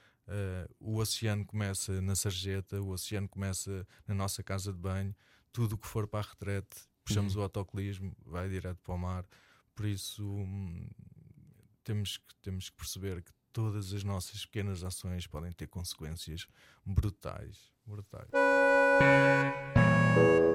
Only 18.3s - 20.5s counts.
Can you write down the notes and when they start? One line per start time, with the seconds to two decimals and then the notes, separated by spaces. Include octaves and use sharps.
18.34 C#4 B4
19.00 C#3
19.75 A#2 E3 G3 C#5
20.16 E2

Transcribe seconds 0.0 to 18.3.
uh, o oceano começa na sarjeta, o oceano começa na nossa casa de banho, tudo o que for para a retrete, puxamos o autocolismo, vai direto para o mar. Por isso hum, temos que, temos que perceber que todas as nossas pequenas ações podem ter consequências brutais. brutais.